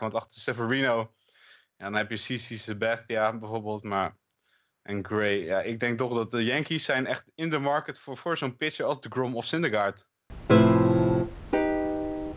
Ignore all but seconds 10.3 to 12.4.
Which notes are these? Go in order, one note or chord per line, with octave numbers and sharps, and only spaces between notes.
A2 C3 F3 E4 B4 E5
D#4 G4 B4